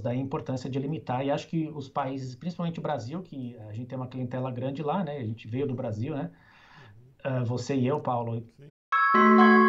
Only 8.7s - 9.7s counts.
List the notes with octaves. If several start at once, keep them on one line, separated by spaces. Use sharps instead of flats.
C#6 E6 G#6
A3 F#4 C6 B6
F#5 C6 C#6 G#6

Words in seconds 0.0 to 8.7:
Daí a importância de limitar. E acho que os países, principalmente o Brasil, que a gente tem uma clientela grande lá, né? A gente veio do Brasil, né? Uh, você e eu, Paulo, Sim.